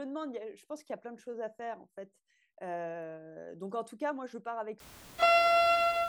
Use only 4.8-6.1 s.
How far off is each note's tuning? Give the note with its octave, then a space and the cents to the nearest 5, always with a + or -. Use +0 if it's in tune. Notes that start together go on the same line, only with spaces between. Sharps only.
F5 -40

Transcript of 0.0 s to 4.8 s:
demande, je pense qu'il y a plein de choses à faire en fait. donc, en tout cas, moi, je pars avec